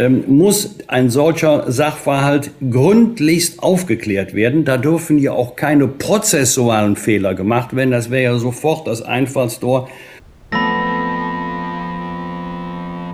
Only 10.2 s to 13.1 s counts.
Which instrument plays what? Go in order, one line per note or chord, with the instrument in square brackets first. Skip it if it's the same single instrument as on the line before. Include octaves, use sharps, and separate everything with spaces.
[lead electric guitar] F2 F3 [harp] A3 B3 [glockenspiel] B5 A#6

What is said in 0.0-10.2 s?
ähm, muss ein solcher Sachverhalt gründlichst aufgeklärt werden. Da dürfen ja auch keine prozessualen Fehler gemacht werden. Das wäre ja sofort das Einfallstor